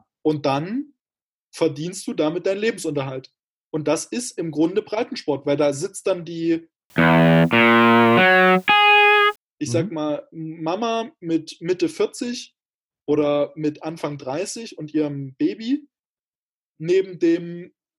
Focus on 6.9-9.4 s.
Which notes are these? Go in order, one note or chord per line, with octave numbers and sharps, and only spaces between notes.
E2
A#2
F#3
G#4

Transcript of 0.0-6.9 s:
Und dann verdienst du damit deinen Lebensunterhalt. Und das ist im Grunde Breitensport, weil da sitzt dann die,